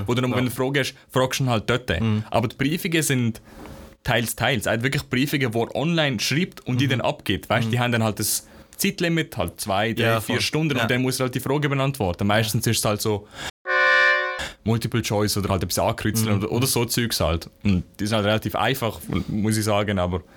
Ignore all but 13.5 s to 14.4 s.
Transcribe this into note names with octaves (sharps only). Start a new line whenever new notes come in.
F#4 C5 D5